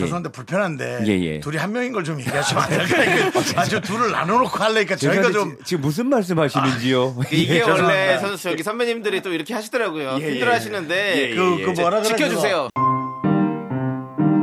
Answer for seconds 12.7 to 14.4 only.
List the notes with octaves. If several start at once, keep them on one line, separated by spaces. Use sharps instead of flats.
C3 C6
D#3 G3 A#3
C3
D#3 G3 A#3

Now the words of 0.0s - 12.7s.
죄송한데 불편한데 예, 예. 둘이 한 명인 걸 좀 얘기하시면 안 될까요? 아주 둘을 나눠놓고 하려니까 저희가 좀 지- 지금 무슨 말씀하시는지요? 이게 예, 원래 죄송합니다. 선 저기 선배님들이 또 이렇게 하시더라고요. 예, 예. 힘들어 하시는데 예, 예. 그, 그 뭐라 그래 지켜주세요.